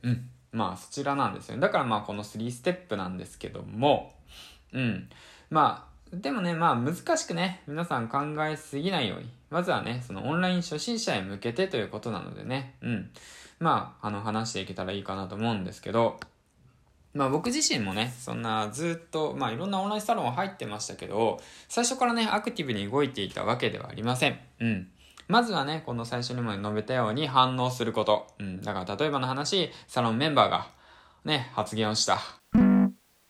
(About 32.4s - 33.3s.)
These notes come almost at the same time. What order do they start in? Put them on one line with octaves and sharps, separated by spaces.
A3 B3 G3